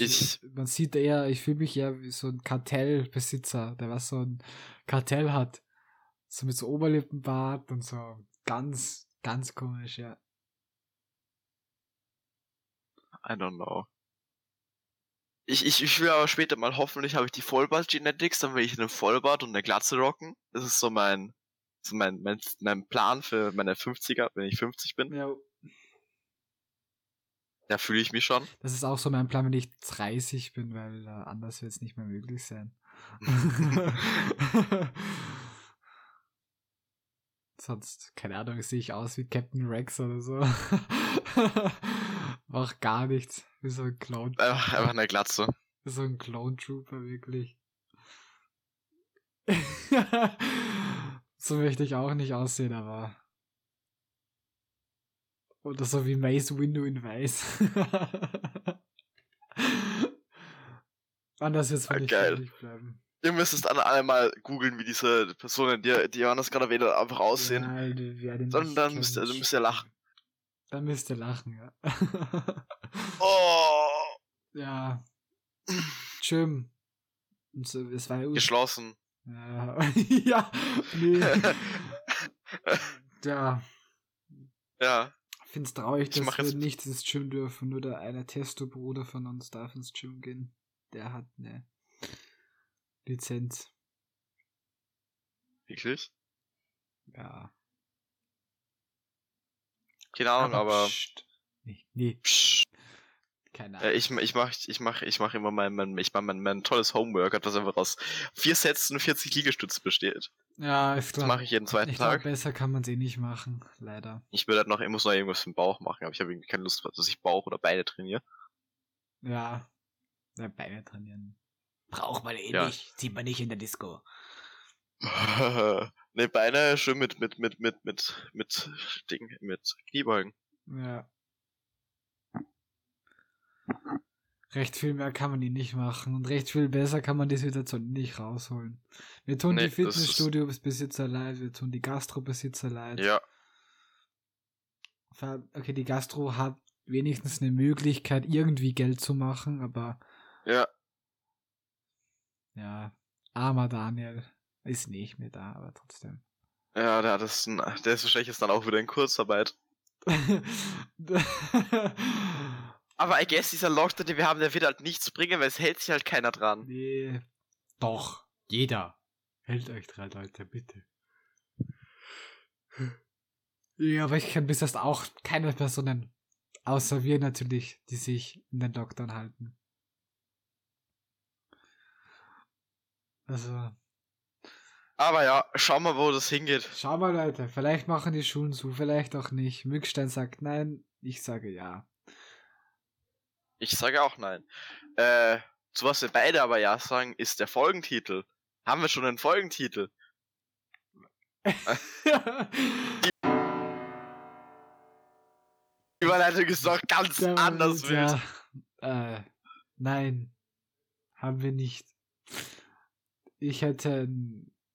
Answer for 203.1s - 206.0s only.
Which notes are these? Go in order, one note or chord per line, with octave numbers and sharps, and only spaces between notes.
F2 B2 D3